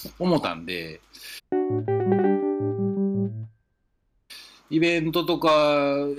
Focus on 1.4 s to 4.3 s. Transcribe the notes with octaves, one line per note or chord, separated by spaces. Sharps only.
D4 F#4
A2
A2 G4
F#4
G3
G4
F#4
D4 G4
D4
A2
G3
G3
A2